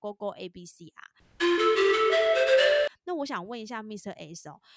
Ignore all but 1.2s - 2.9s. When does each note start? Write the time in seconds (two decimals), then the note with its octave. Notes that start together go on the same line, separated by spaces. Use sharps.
1.41 F4
1.59 A4
1.76 G4
1.93 A4
2.11 E5
2.35 C5
2.47 C5
2.58 D5